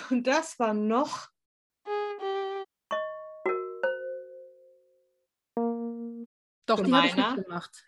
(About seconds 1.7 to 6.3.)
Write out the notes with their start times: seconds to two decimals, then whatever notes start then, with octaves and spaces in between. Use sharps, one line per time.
1.87 G#4
2.21 G4
2.91 D#5 C#6
3.46 F#4 A#4
3.83 C5
5.57 A#3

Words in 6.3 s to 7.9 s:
Doch, gemeiner. Die gemacht.